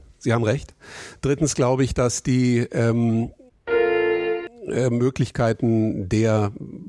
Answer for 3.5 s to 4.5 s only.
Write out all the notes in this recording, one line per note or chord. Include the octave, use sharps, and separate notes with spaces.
A1 F4 A4 A#4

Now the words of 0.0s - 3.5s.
Sie haben recht. Drittens glaube ich, dass die ähm,